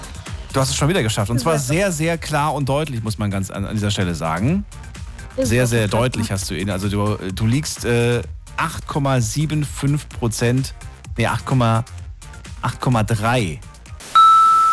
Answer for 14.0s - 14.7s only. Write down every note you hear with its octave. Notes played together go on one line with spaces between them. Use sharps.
E6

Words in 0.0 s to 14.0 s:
Du hast es schon wieder geschafft. Und zwar sehr, sehr klar und deutlich, muss man ganz an, an dieser Stelle sagen. Sehr, sehr deutlich hast du ihn. Also du, du liegst äh, 8,75 Prozent, nee, 8,3 8,3